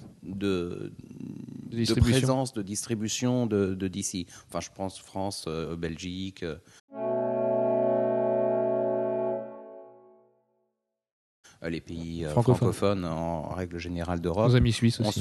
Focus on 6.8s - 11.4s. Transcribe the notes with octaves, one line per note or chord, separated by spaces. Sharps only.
B2 A3 C#4